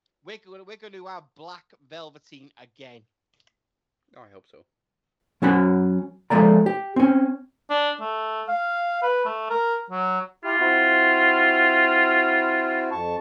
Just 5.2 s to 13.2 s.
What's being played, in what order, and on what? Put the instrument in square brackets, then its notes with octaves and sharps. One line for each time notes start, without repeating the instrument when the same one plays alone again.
[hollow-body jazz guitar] F#3 C#4 F#4 B5
F3 G#3 A3 D5 A#5
G4
C4 C#4
[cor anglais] D4
A3
F5
B4
A3
A#4
F#3
[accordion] E4 G4 [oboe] F4
[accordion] C4 E4 F#4
F2 A5 C#6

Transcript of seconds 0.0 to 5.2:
We're gonna we're gonna have Black Velveteen again. Oh, I hope so.